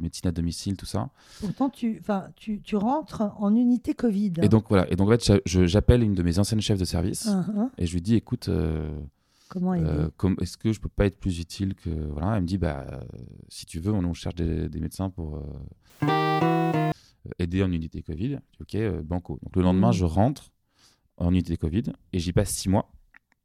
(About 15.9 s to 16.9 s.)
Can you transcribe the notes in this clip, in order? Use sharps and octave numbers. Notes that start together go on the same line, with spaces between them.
D3
D#3 G4
E3 F#4
D#3 F4